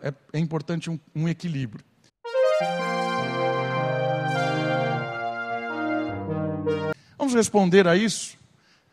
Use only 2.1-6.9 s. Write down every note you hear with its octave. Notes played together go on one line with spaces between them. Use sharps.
A#4
C5
D#5
F5
F3 G5
A#3 C6
A#3 G5
C3
F3
C3
D#3
D#3
D#3
G5
A#3 F5
D#3
A#3
A#2
A#2
A#2
A#2
D#4
A#2
G2
D#3
D#3
D#3 A#4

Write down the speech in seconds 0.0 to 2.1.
É, é importante um, um equilíbrio.